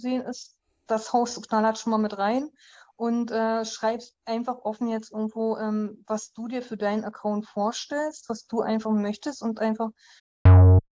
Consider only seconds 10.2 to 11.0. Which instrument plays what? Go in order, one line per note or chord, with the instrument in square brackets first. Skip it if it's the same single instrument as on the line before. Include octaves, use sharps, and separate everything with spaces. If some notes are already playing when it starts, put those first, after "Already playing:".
[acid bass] F#2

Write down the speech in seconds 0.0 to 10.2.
sehen ist. Das haust du knallhart schon mal mit rein und äh, schreibst einfach offen jetzt irgendwo, ähm, was du dir für deinen Account vorstellst, was du einfach möchtest und einfach